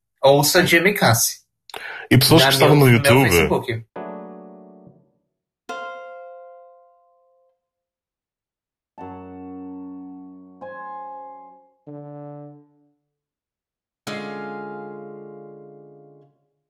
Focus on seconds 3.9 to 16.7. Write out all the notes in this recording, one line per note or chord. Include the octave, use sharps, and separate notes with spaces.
F#3 A3 A#3 D4 G#4 B4
C5 F5
F#2 F#5 A5
C5 G#5
D3
D3 G#3 C#4 F4 F5